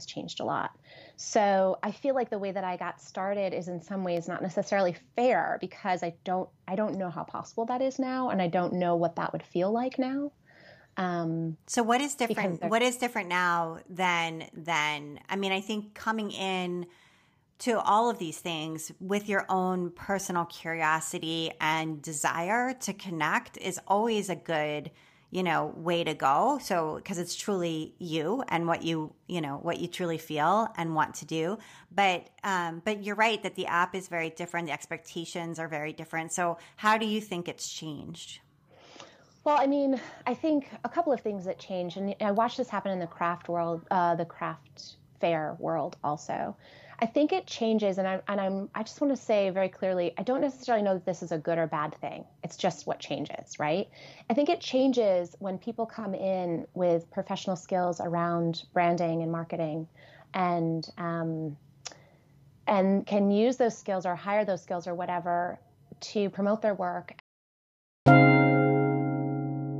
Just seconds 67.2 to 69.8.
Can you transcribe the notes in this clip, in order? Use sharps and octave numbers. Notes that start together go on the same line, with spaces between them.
C#3 C4 D#4 F5